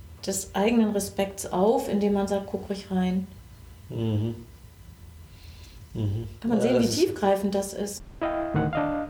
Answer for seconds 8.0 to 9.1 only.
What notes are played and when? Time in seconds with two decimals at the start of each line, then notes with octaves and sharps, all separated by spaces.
8.22 E4 D#5 F5 G5
8.54 D2 A2 D#3 F#5
8.73 D4 D#5 F5